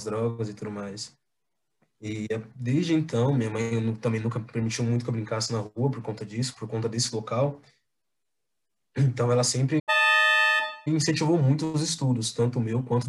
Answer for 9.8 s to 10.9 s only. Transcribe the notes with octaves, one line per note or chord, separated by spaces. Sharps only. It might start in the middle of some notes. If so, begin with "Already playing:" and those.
D#5 A5